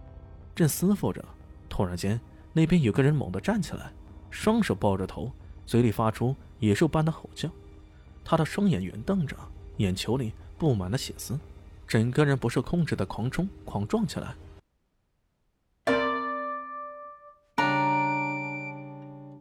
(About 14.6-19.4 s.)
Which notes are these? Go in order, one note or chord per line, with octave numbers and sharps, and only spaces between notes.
C4 A#4 D5 E5
C#3 G3 D4 A#5 D7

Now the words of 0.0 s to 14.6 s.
正思索着，突然间，那边有个人猛地站起来，双手抱着头，嘴里发出野兽般的吼叫。他的双眼圆瞪着，眼球里布满了血丝，整个人不受控制的狂冲狂撞起来，